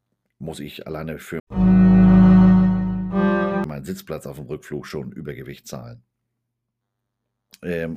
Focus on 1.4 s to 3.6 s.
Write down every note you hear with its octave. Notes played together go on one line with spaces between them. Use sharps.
G#1 F#3
F3 G3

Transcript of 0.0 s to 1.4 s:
muss ich alleine für